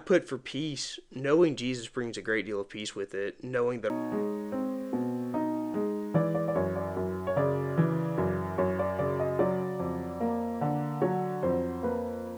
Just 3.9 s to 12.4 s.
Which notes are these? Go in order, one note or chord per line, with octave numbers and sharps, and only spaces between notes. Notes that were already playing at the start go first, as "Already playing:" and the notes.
Already playing: B2 D#4 C#5
G#3
C4
B2
D#4
G#3
E3 D5
D5
D5
F#2 C#5
D5
F#2
C#5
C#3 D5
E3
F#2
F#2 C#5
D5
C#3 D5
D#5
F#3 D5
F2
A#3
D3
F#3 C#5
F2 C5
A#3 B4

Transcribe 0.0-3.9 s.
put for peace, knowing Jesus brings a great deal of peace with it, knowing that